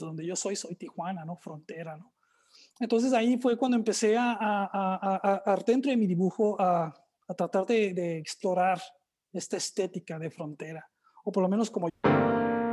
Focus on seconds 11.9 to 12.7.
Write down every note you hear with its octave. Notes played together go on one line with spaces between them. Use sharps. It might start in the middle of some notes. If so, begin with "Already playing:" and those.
A1 G2 D3 A3 A#3 C4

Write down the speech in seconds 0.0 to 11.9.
de donde yo soy, soy Tijuana, ¿no? Frontera, ¿no? Entonces ahí fue cuando empecé a, a, a, dentro de mi dibujo, a, a tratar de, explorar esta estética de frontera, o por lo menos como